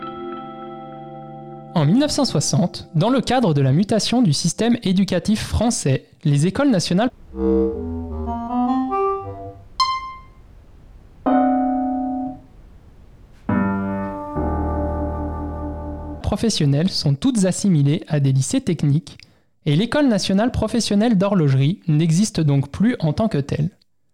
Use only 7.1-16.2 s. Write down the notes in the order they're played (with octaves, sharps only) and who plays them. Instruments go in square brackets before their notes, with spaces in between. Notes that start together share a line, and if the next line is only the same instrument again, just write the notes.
[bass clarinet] C2
E2
D#2
A#3
B3
C4
G4
G2
[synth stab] C6
[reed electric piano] C4 D4 D#5 F#5
[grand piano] G2 [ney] D4
[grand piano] D#1